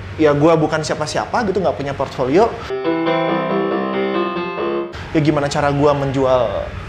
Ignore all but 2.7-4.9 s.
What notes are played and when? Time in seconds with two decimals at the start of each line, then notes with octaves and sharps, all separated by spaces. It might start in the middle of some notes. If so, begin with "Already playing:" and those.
Already playing: C3
2.85 E3
3.06 E3 C4
3.28 C2
3.50 C2
3.71 C2
3.93 C3
4.14 F3
4.36 F3
4.58 C#2